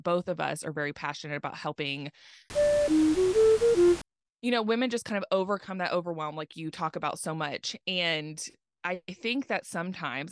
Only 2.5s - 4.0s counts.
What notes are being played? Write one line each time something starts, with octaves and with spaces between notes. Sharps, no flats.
D5
D#4
F#4
A4
A#4
F4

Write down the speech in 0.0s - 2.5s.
both of us are very passionate about helping,